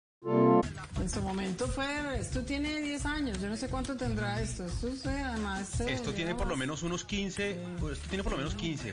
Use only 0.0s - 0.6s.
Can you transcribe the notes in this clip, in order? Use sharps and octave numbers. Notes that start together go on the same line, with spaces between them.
C3 G3 A#3 F4 A4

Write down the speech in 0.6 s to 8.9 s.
En su momento fue. Esto tiene 10 años. Yo no sé cuánto tendrá esto. Esto es, eh, además. eh, Esto tiene por lo menos unos 15, pues, esto tiene por lo menos 15,